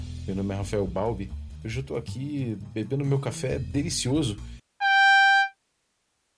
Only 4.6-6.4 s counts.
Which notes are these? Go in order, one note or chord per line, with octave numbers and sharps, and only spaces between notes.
G5